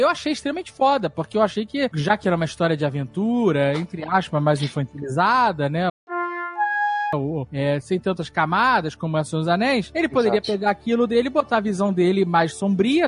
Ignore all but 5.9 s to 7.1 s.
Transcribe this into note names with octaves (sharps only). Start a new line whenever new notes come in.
F4
G#5